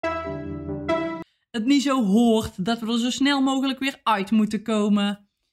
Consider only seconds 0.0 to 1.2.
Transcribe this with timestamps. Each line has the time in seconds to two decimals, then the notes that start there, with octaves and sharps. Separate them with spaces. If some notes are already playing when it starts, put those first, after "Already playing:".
0.03 E2 E4 E5
0.25 D3 G3 D4 G4
0.46 E2
0.67 D3 G3 D4 G4
0.88 F3 E4 E5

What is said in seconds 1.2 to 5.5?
het niet zo hoort, dat we er zo snel mogelijk weer uit moeten komen.